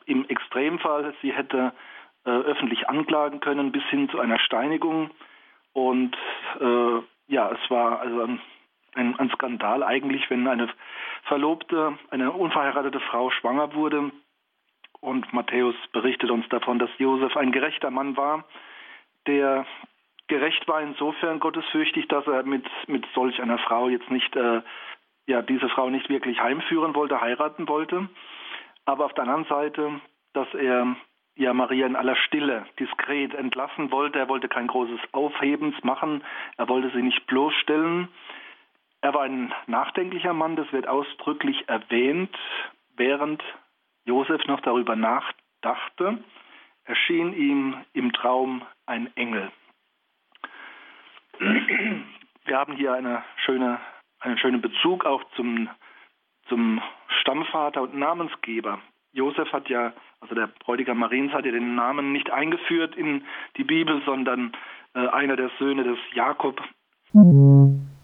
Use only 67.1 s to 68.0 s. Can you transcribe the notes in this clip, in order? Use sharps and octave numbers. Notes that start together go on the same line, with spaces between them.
G#3
F3
C#3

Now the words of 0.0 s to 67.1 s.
im Extremfall, sie hätte äh, öffentlich anklagen können bis hin zu einer Steinigung. Und äh, ja, es war also ein ein, Skandal eigentlich, wenn eine Verlobte, eine unverheiratete Frau schwanger wurde. Und Matthäus berichtet uns davon, dass Josef ein gerechter Mann war, der gerecht war insofern gottesfürchtig, dass er mit, mit solch einer Frau jetzt nicht, äh, ja, diese Frau nicht wirklich heimführen wollte, heiraten wollte. Aber auf der anderen Seite, dass er ja Maria in aller Stille diskret entlassen wollte. Er wollte kein großes Aufhebens machen. Er wollte sie nicht bloßstellen. Er war ein nachdenklicher Mann, das wird ausdrücklich erwähnt, während Josef noch darüber nachdachte, erschien ihm im Traum ein Engel. wir haben hier eine schöne, einen schönen Bezug auch zum, zum Stammvater und Namensgeber. Josef hat ja, also der Bräutigam Mariens hat ja den Namen nicht eingeführt in die Bibel, sondern äh, einer der Söhne des Jakob